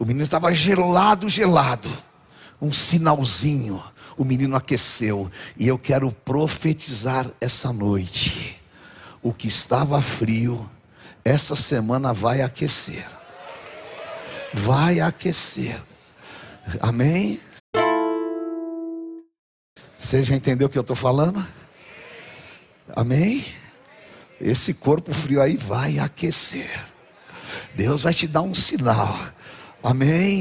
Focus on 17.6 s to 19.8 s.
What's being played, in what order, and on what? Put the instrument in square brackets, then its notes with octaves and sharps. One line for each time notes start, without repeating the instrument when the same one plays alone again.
[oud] E4 F4 A4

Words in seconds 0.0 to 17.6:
menino estava gelado, gelado. Um sinalzinho o menino aqueceu. E eu quero profetizar essa noite. O que estava frio, essa semana vai aquecer. Vai aquecer. Amém?